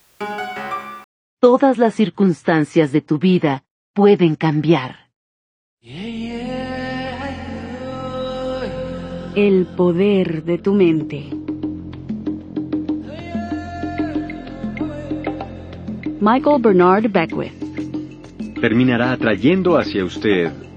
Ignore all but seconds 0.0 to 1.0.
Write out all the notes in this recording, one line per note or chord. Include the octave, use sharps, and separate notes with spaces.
G#3
F#5
C#2
D6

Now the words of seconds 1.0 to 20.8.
Todas las circunstancias de tu vida pueden cambiar. El poder de tu mente. Michael Bernard Beckwith. Terminará atrayendo hacia usted